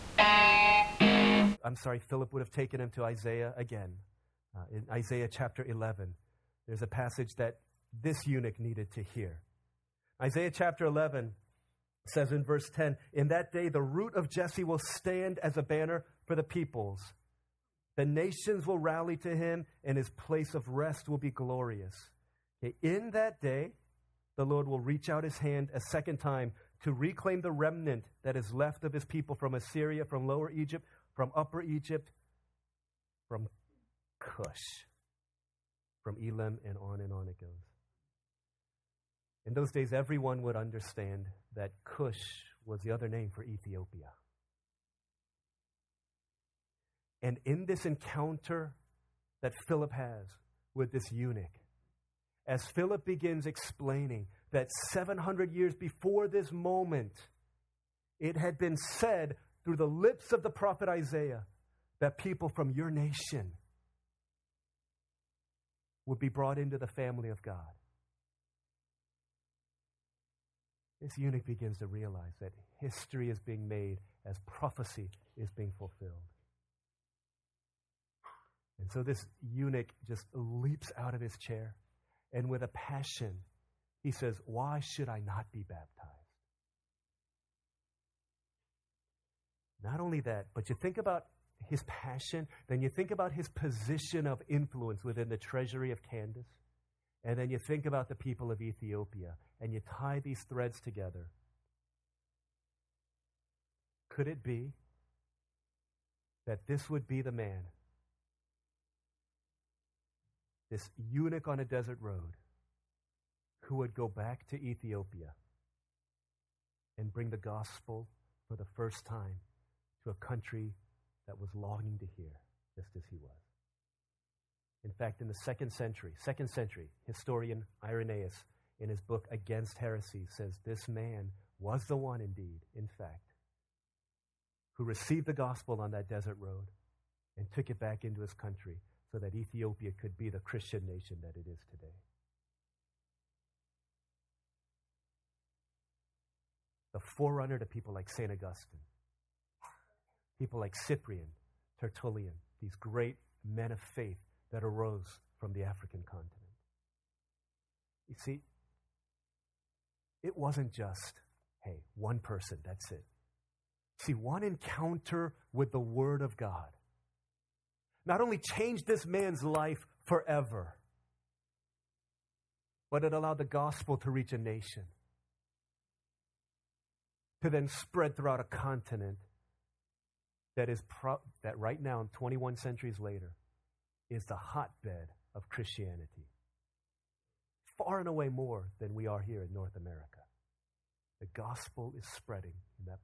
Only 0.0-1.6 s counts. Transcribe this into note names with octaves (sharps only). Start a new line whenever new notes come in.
G#5 C6
G#3 A#4